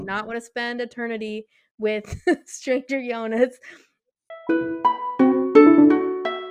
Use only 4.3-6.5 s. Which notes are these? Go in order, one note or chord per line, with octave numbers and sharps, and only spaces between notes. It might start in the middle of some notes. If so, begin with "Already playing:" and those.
Already playing: E5
E4 B4
B5
C4 F#4
D4 A4
E4
D4
F#4
E5